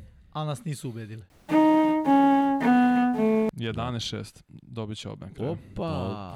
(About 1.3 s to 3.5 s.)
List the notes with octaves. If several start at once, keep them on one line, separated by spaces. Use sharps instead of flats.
D#4
C#4
B3
A3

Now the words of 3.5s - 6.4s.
11-6. Dobit će obe. Opa!